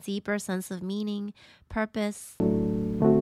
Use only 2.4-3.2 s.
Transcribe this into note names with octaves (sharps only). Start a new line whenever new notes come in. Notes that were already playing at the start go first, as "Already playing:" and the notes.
Already playing: A2 F#3 A3 D4 A4
D3 A3 C4 F#4